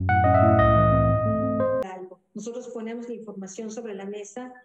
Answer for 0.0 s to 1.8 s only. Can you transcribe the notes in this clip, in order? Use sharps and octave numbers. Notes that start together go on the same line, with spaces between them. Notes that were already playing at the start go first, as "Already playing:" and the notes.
Already playing: F#2
A2 F#5
C#4 D#5
E5
A2
C2 D#5
E3
C4
G#2
A3
C4
C5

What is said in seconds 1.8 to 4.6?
algo. Nosotros ponemos la información sobre la mesa